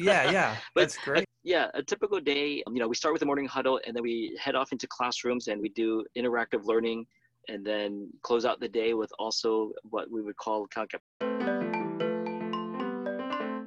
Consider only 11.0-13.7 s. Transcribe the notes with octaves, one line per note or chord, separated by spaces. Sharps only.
A3 C4 B4
G3 B3
D5
F3 A3
A5
E3 G3
F3 A3 B4
A5
F3 A3
C6
C4
G3 B3 C6
D5
C4
D4 C6
A3 C4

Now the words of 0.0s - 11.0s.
yeah, yeah. but, That's great. yeah, a typical day, um, you know, we start with the morning huddle and then we head off into classrooms and we do interactive learning and then close out the day with also what we would call kind of like